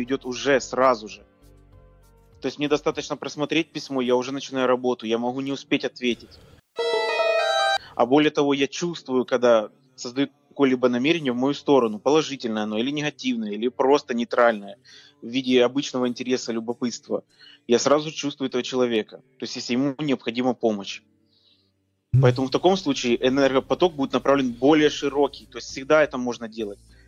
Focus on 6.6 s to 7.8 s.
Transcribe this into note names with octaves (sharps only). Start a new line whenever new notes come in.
A#4 E5
A4
A#4 D#5
E5
E5
F5 G5
E5
D#5